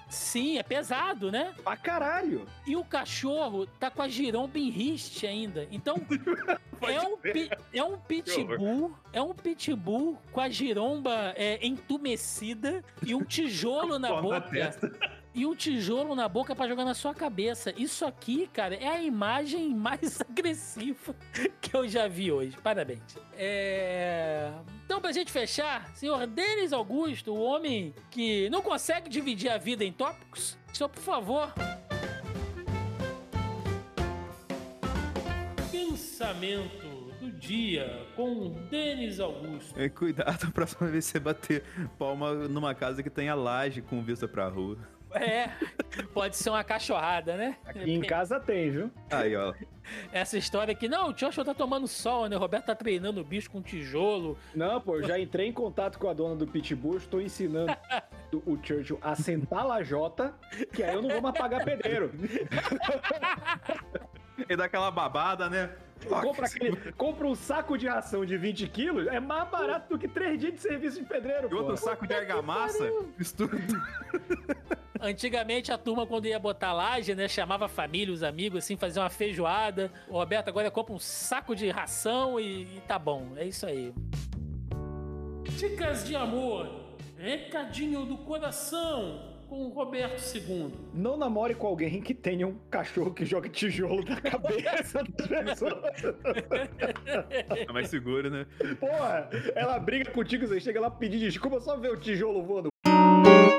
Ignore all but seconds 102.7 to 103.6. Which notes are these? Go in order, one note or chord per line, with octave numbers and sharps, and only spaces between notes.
F#3 D4 D#4
G#3 G4 C#5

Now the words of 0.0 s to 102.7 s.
Sim, é pesado, né? Pra caralho! E o cachorro tá com a giromba em riste ainda. Então, é um, pi- é um pitbull, é um pitbull com a giromba é, entumecida e um tijolo na Pó na testa. E um tijolo na boca pra jogar na sua cabeça. Isso aqui, cara, é a imagem mais agressiva que eu já vi hoje. Parabéns. É... Então, pra gente fechar, senhor Denis Augusto, o homem que não consegue dividir a vida em tópicos, senhor, por favor. Pensamento do dia com Denis Augusto. É, cuidado a próxima vez você bater palma numa casa que tenha laje com vista pra rua. É, pode ser uma cachorrada, né? Aqui em casa tem, viu? Aí, ó. Essa história aqui, não, o Joshua tá tomando sol, né? O Roberto tá treinando o bicho com tijolo. Não, pô, eu já entrei em contato com a dona do Pitbull, estou ensinando do- o Churchill a sentar lajota, que aí eu não vou mais pagar pedreiro. E dá aquela babada, né? Compra, aquele, compra um saco de ração de 20 quilos, é mais barato do que três dias de serviço de pedreiro, E outro pô. saco de argamassa, mistura. Antigamente a turma, quando ia botar laje, né? Chamava a família, os amigos, assim, fazia uma feijoada. O Roberto agora compra um saco de ração e, e tá bom. É isso aí. Dicas de amor. Recadinho do coração com o Roberto II. Não namore com alguém que tenha um cachorro que joga tijolo na cabeça das pessoas. É mais seguro, né? Porra, ela briga contigo, você chega lá pedir desculpa, só ver o tijolo voando.